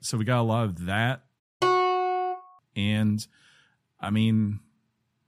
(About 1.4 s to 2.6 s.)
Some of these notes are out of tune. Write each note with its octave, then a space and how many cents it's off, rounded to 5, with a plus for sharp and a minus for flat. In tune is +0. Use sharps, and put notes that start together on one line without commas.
F#4 -15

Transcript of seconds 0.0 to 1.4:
So we got a lot of that.